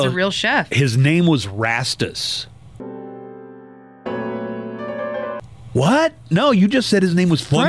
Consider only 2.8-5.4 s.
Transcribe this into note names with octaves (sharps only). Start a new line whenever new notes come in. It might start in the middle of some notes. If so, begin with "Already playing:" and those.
Already playing: B2 G3 C4 A4 B4
A#2 F#3 A3 C4 B4 C#5
D5
C#5
C5 D5
C5
B4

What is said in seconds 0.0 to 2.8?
Oh. a real chef. His name was Rastus.